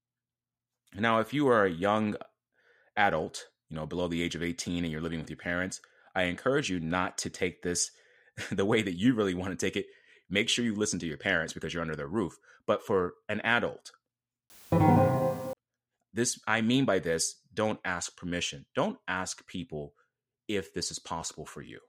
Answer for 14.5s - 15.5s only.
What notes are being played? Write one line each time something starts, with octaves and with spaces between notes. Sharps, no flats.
E3
D#3
B3
C3